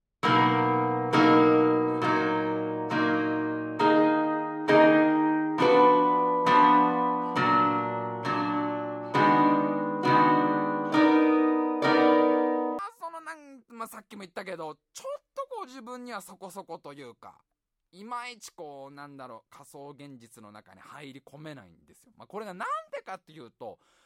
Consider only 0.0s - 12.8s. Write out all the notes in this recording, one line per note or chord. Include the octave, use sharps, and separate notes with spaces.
B2 F#3 A#3 D#4 A#4
B2 F#3 A#3 D#4 A#4
A#2 F#3 A#3 D#4
A#2 F#3 A#3 D#4
D#3 A#3 D#4 G#4 D#5
D#3 A#3 D#4 G#4 D#5
F3 B3 D4 F#4 B4
F3 B3 D4 F#4 B4
A#2 F#3 D4
A#2 F#3 D4
D#3 G#3 B3 D4 F#4
D#3 G#3 B3 D4 F#4
B3 D#4 A#4 D5
B3 D#4 A#4 D5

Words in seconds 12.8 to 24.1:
そのなん、まあ、さっきも言ったけど、ちょっとこう自分にはそこそこというか、いまいちこう、なんだろう、仮想現実の中に入り込めないんですよ。まあ、これがなんでかっていうと、